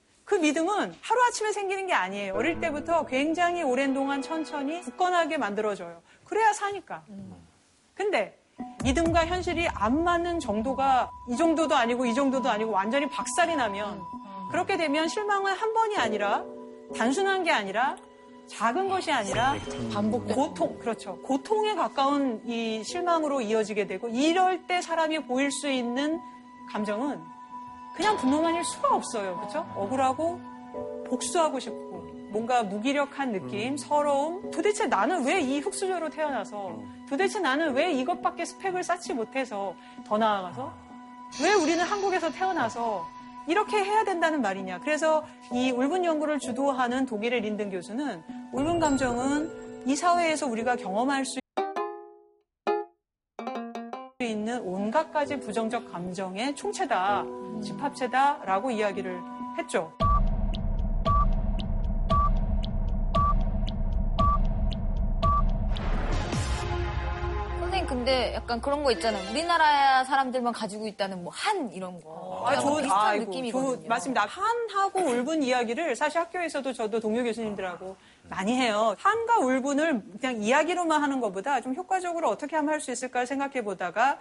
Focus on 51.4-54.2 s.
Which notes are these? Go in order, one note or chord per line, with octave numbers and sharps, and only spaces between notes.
D#4 G4
F4 G#4
F4 G#4
A#3
C4
A#3
A#3
C4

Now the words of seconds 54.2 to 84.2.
있는 온갖 가지 부정적 감정의 총체다, 집합체다라고 이야기를 했죠. 근데 약간 그런 거 있잖아요. 우리나라 사람들만 가지고 있다는 뭐 한 이런 거. 아, 약간 좋은, 비슷한 아이고, 느낌이거든요. 좋은- 맞습니다. 한하고 울분 이야기를 사실 학교에서도 저도 동료 교수님들하고 많이 해요. 한과 울분을 그냥 이야기로만 하는 것보다 좀 효과적으로 어떻게 하면 할 수 있을까 생각해 보다가